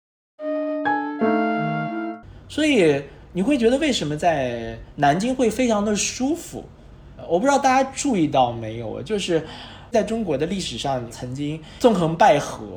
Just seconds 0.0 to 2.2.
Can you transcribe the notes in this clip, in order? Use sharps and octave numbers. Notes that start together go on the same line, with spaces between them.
D4 D#5
A4 G#5 G#6
A3 D#4 F5
D#3
E4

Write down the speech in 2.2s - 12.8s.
所以你会觉得为什么在南京会非常的舒服？我不知道大家注意到没有，就是。在中国的历史上，曾经纵横捭阖、